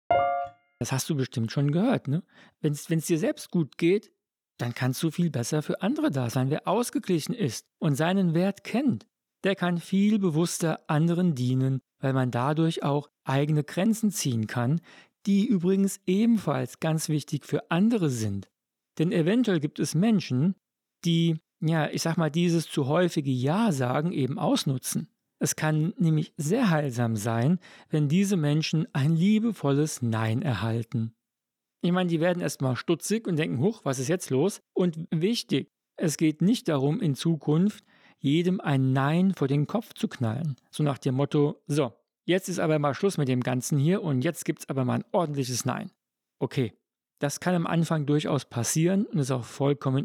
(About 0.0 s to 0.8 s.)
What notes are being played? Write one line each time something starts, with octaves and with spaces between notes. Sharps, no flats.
C#5 F5 D6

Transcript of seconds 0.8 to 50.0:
das hast du bestimmt schon gehört, ne? Wenn es dir selbst gut geht, dann kannst du viel besser für andere da sein. Wer ausgeglichen ist und seinen Wert kennt, der kann viel bewusster anderen dienen, weil man dadurch auch eigene Grenzen ziehen kann, die übrigens ebenfalls ganz wichtig für andere sind. Denn eventuell gibt es Menschen, die ja, ich sag mal, dieses zu häufige Ja sagen eben ausnutzen. Es kann nämlich sehr heilsam sein, wenn diese Menschen ein liebevolles Nein erhalten. Ich meine, die werden erstmal stutzig und denken, huch, was ist jetzt los? Und wichtig, es geht nicht darum, in Zukunft jedem ein Nein vor den Kopf zu knallen. So nach dem Motto, so, jetzt ist aber mal Schluss mit dem Ganzen hier und jetzt gibt's aber mal ein ordentliches Nein. Okay, das kann am Anfang durchaus passieren und ist auch vollkommen